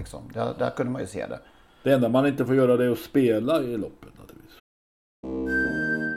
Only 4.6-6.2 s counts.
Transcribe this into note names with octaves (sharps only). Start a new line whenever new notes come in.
C2
G6
D#2